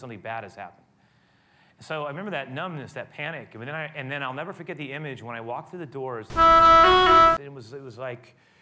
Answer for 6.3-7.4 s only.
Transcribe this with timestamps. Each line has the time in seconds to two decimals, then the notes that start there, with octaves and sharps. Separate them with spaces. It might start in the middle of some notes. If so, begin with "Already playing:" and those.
6.37 E4
6.61 E4
6.84 F#4
7.07 E4